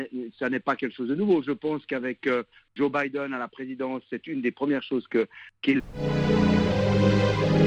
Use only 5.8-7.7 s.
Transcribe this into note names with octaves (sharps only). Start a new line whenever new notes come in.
F2 D3 G#3 B4
B4
G#2 G3 C5
B4
F2 D#3 G3 G#4